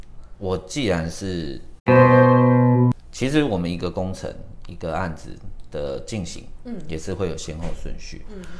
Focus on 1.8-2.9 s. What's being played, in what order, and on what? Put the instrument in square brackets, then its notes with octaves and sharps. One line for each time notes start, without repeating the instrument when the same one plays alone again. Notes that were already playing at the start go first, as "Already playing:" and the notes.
[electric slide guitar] B2 [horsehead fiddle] C5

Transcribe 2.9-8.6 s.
其实我们一个工程一个案子的进行，嗯，也是会有先后顺序，嗯，